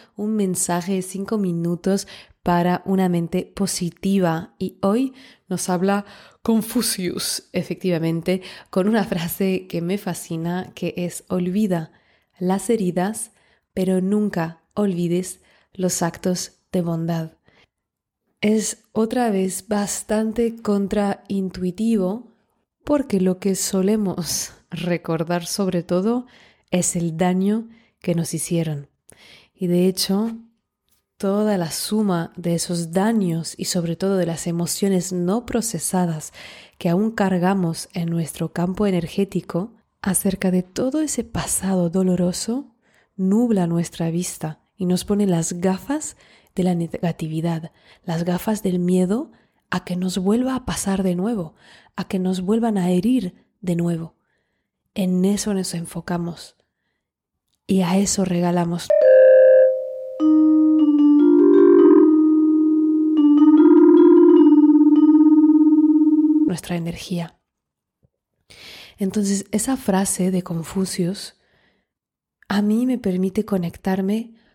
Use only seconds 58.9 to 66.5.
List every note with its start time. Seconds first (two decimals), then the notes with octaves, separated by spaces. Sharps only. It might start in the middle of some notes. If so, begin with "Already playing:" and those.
Already playing: D5 D#5
59.01 C5
60.20 D#4
60.79 D4
60.99 D4
61.19 F4
61.39 G4
61.53 G4
61.58 F4
61.79 D#4
63.17 D4
63.38 D#4
63.58 F4
63.77 F4
63.97 F4
64.17 D#4
64.30 D#4
64.36 D4
64.96 D#4